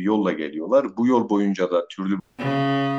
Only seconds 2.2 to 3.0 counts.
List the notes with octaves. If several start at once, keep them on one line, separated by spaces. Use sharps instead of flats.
C#3